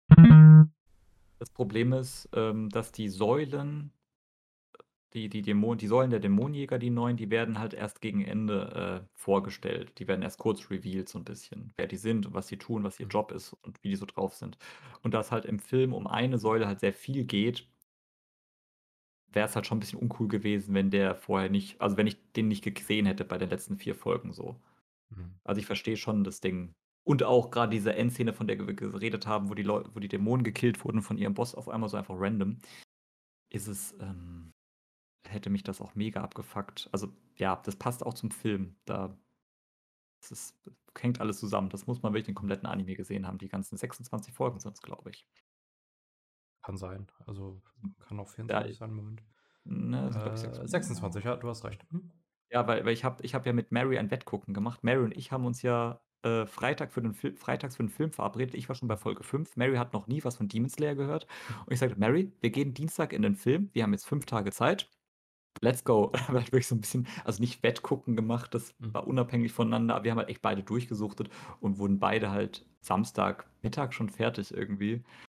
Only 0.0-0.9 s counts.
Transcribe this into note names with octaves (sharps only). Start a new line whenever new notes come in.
D#3
E3
A#3
D#3